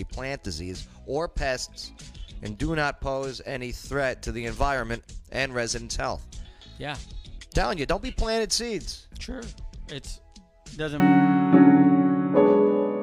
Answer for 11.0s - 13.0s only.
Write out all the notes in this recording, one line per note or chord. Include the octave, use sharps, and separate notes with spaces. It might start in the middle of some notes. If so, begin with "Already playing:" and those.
Already playing: D3 F#3 C#4 F#4
D3 F#3 C#4 F#4
G#3 B3 D4 G#4 C#5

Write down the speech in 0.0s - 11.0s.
plant disease or pests and do not pose any threat to the environment and residents' health. Yeah. Telling you, don't be planted seeds. Sure. It's doesn't